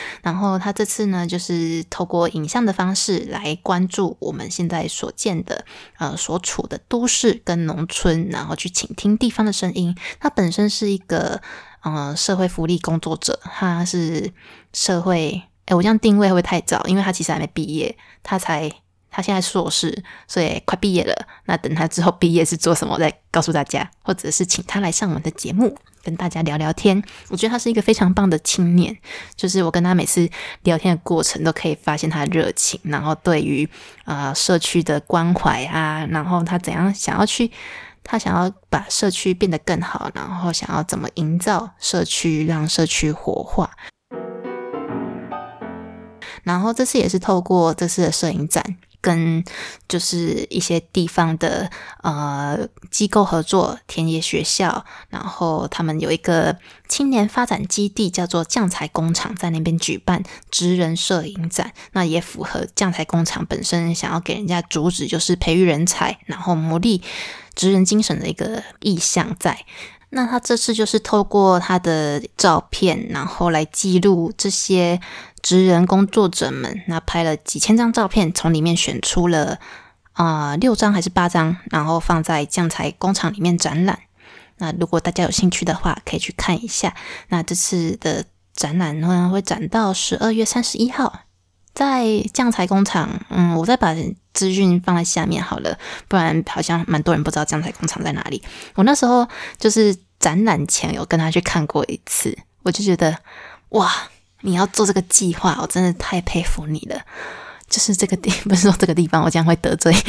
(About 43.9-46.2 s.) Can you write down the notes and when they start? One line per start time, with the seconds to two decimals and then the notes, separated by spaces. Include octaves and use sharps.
44.11 E3 F#3 A#3 B3
44.44 B3 F#4 G4
44.73 F#2 D#3 A#3 A4 F5 C6
44.88 A#1 F2 A#2 C#3 F#3 G#3
45.31 D5 F#5 G5 A5 D#6
45.61 F2 A3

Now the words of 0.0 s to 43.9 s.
然后他这次呢，就是透过影像的方式来关注我们现在所见的呃所处的都市跟农村，然后去倾听地方的声音。他本身是一个。嗯，社会福利工作者，他是社会，哎，我这样定位会不会太早？因为他其实还没毕业，他才他现在硕士，所以快毕业了。那等他之后毕业是做什么，再告诉大家，或者是请他来上我们的节目，跟大家聊聊天。我觉得他是一个非常棒的青年，就是我跟他每次聊天的过程，都可以发现他的热情，然后对于啊社区的关怀啊，然后他怎样想要去。他想要把社区变得更好，然后想要怎么营造社区，让社区活化。